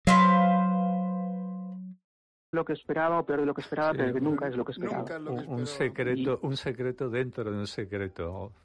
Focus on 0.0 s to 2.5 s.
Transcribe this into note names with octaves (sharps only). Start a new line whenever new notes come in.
F#3 B4 C5 F5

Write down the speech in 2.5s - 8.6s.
lo que esperaba o peor de lo que esperaba, pero que nunca es lo que esperaba. un, secreto, un secreto dentro de un secreto.